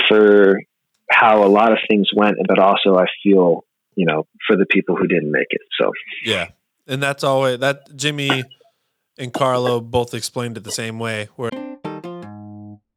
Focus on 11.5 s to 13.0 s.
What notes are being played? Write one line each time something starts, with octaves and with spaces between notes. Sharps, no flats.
C4 D4
D#3 G3 D#4 A4
F3 F4
G#2